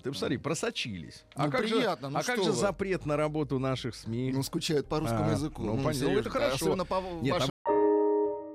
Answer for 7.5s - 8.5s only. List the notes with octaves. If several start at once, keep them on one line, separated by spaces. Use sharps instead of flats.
D#4 G#4 D5 A#5